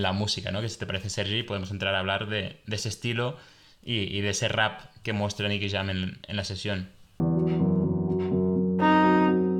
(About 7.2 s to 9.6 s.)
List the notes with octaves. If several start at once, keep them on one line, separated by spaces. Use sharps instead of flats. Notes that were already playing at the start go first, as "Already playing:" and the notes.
Already playing: E2 G3
F#3
F#2
F#2
F#3
F#2
F#2
C4 D#4
F#3
F#3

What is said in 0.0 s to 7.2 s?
la música, ¿no? Que si te parece, Sergi, podemos entrar a hablar de, ese estilo y, de ese rap que muestra Nicky Jam en la sesión.